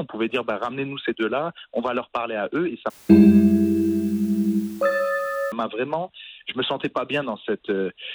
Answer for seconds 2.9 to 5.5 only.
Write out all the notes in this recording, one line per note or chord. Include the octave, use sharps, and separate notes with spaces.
F#2 G3 G#3 E4
C#5 D#6 E6 A6